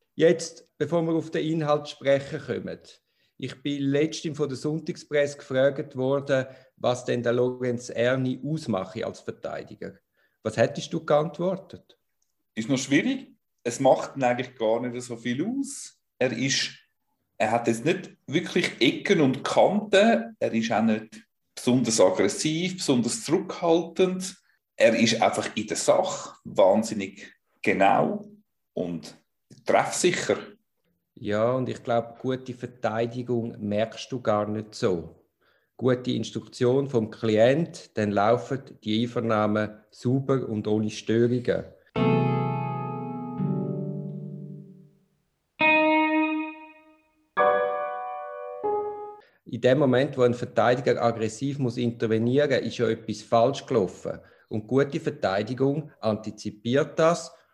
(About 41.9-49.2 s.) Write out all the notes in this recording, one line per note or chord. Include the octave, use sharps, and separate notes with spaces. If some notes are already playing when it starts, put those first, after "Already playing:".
C3 E3 F#3 A3 B3 G#4 A4
D3 F#3 G3
D#4
B4 D5 F#5 C#6 D6 G#6
G#4